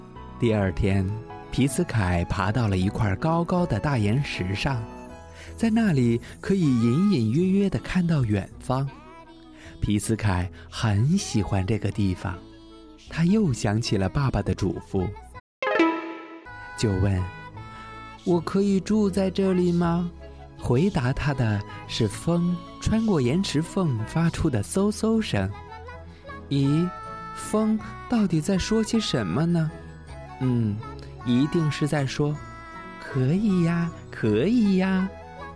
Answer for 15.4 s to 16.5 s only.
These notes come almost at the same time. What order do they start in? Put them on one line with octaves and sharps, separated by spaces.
C5 G#4 D#5 A4 E4